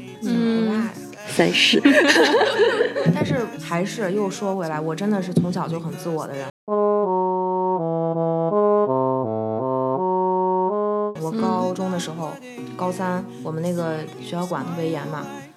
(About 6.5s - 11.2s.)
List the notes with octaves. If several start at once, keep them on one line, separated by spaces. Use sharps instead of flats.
G#3
F#3
E3
E3
G#3
C3
A2
C3
F#3
G#3